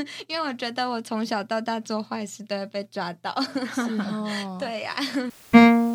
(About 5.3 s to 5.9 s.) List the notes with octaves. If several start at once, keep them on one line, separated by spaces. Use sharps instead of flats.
A#3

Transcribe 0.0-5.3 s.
因为我觉得我从小到大做坏事都会被抓到。哦，对呀。